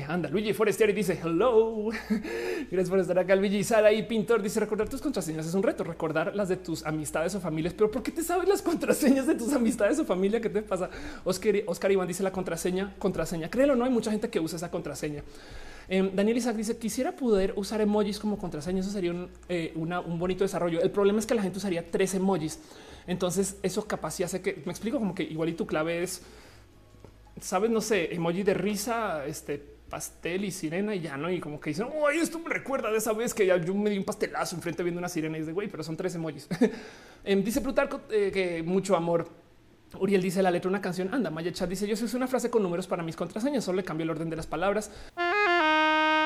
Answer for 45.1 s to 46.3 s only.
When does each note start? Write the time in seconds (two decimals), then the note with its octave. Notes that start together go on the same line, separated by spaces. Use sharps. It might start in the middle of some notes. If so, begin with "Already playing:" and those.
45.19 F4
45.33 G#4
45.47 F4
45.61 D#4